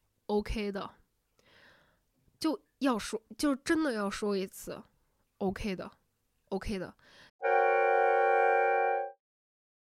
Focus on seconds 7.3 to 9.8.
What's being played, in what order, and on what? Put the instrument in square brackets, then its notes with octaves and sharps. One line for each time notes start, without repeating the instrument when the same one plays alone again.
[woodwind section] F#4 A#4 C5 C#5 F#5 G5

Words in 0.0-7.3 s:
OK 的，就要说，就真的要说一次 OK 的，OK 的。